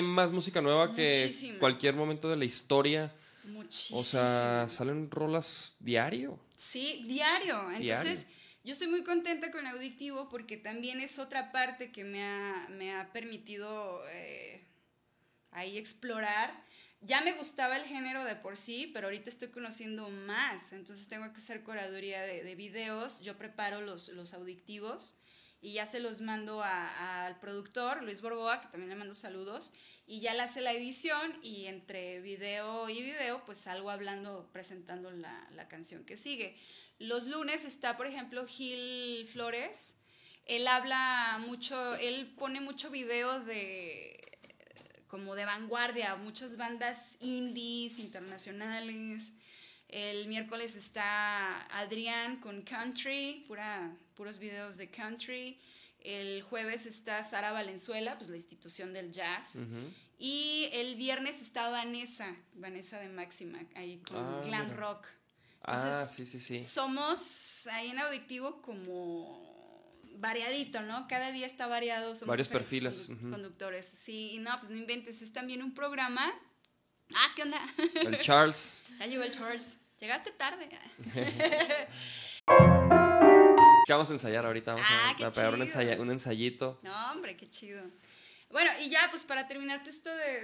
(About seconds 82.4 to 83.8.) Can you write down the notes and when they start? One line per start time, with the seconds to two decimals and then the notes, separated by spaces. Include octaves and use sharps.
82.48 F4 C5 C#5 D#5 B5 C#6
82.59 F2
82.90 E4 F4
83.21 D4 D#4 F#4 G4
83.58 A#5